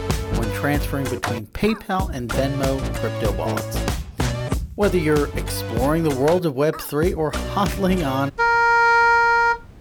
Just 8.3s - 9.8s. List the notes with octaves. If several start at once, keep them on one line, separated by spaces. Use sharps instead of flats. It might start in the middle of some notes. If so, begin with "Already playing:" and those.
A#4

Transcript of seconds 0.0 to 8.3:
when transferring between PayPal and Venmo crypto wallets. Whether you're exploring the world of Web3 or hodling on